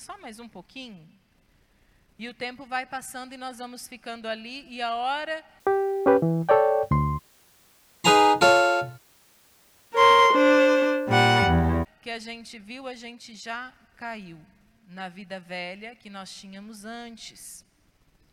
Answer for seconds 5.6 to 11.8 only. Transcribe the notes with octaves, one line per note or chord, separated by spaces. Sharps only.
G4
C#4 G4 B4
E3
A4 C#5 D5 G5
D2 C6
D#4 G#4 B4 G#5 A#5 C6
F4 A4 C#5
A#4 C#5 C6
D4 C5
A#2 G3 F#5
E2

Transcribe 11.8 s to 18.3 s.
que a gente viu, a gente já caiu na vida velha que nós tínhamos antes.